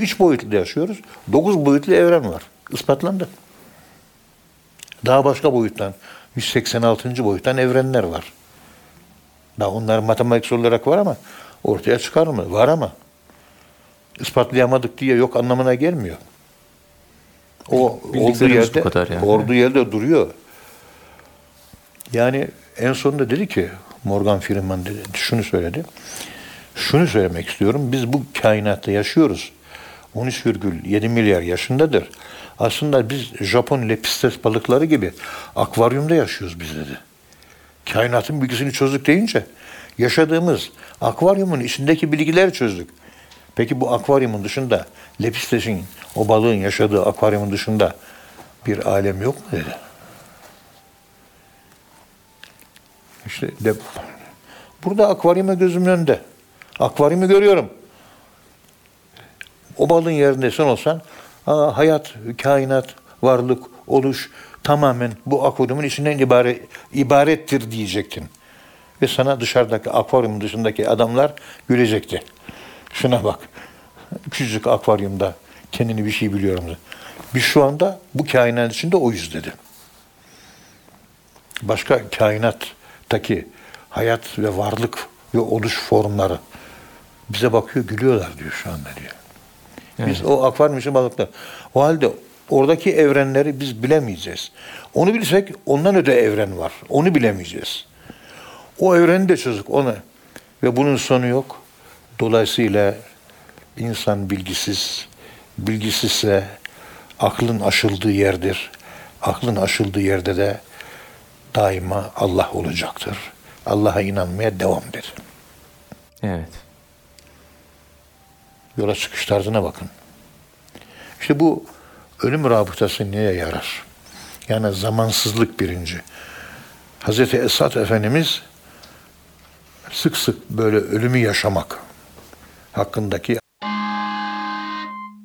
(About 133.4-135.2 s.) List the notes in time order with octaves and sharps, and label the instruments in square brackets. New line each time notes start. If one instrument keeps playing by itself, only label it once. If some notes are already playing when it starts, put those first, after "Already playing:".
[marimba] G#3 [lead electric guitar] D#4 D5 [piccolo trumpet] G#5 [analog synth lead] C6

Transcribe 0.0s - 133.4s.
3 boyutlu yaşıyoruz. 9 boyutlu evren var. Ispatlandı. Daha başka boyuttan, 186. boyuttan evrenler var. Daha onlar matematik olarak var ama ortaya çıkar mı? Var ama ispatlayamadık diye yok anlamına gelmiyor. O olduğu yerde, kadar yani. olduğu yerde duruyor. Yani en sonunda dedi ki Morgan Freeman dedi, şunu söyledi. Şunu söylemek istiyorum. Biz bu kainatta yaşıyoruz. 13,7 milyar yaşındadır. Aslında biz Japon lepistes balıkları gibi akvaryumda yaşıyoruz biz dedi. Kainatın bilgisini çözdük deyince yaşadığımız akvaryumun içindeki bilgileri çözdük. Peki bu akvaryumun dışında lepistesin, o balığın yaşadığı akvaryumun dışında bir alem yok mu dedi. İşte de, burada akvaryuma gözümün önünde. Akvaryumu görüyorum. O balığın yerinde sen olsan aa, hayat, kainat, varlık, oluş tamamen bu akvaryumun içinden ibaret, ibarettir diyecektin. Ve sana dışarıdaki akvaryumun dışındaki adamlar gülecekti. Şuna bak. Küçücük akvaryumda kendini bir şey biliyorum. Biz şu anda bu kainat içinde oyuz dedi. Başka kainattaki hayat ve varlık ve oluş formları bize bakıyor gülüyorlar diyor şu anda diyor. Biz o akvaryum için balıklar. O halde oradaki evrenleri biz bilemeyeceğiz. Onu bilsek ondan öte evren var. Onu bilemeyeceğiz. O evreni de çözdük ona. Ve bunun sonu yok. Dolayısıyla insan bilgisiz, bilgisizse aklın aşıldığı yerdir. Aklın aşıldığı yerde de daima Allah olacaktır. Allah'a inanmaya devam eder. Evet. Yola çıkış tarzına bakın. İşte bu ölüm rabıtası neye yarar? Yani zamansızlık birinci. Hazreti Esad Efendimiz sık sık böyle ölümü yaşamak hakkındaki